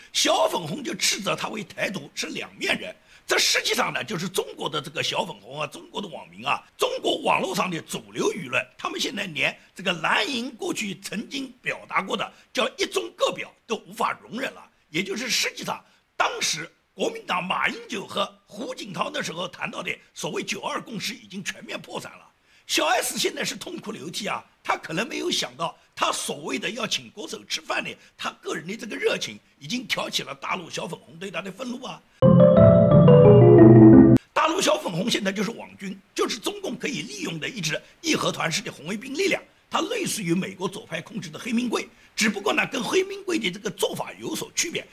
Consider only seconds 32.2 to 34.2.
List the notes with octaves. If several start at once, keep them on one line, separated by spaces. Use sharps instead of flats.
C3 F3 G#3 C5
D5
A2 F3 G#3 E5
D3 F3 G#3 D5
B4
B2 G#3 G#4
F4
B2 A3 E4
E4
C3 G#3 C4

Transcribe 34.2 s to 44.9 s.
大陆小粉红现在就是网军，就是中共可以利用的一支义和团式的红卫兵力量，它类似于美国左派控制的黑名贵，只不过呢，跟黑名贵的这个做法有所区别。